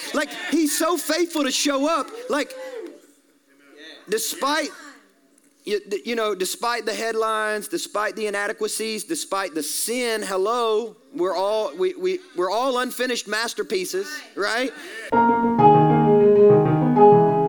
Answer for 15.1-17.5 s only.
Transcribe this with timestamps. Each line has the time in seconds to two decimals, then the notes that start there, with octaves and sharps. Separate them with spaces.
15.12 A#3 A#4 A#5
15.29 A#3
15.43 A#3
15.58 D#3 G#4 G#5
15.74 D#3
15.90 A#3
16.04 G#3
16.20 G#3
16.35 G#3
16.50 D#3
16.65 D#3
16.81 B3
16.96 G#3 G#4 G#5
17.12 E3
17.26 C#3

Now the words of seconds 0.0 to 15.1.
Like, He's so faithful to show up. Like, despite you, you, know, despite the headlines, despite the inadequacies, despite the sin, hello, we're all we, we we're all unfinished masterpieces, right?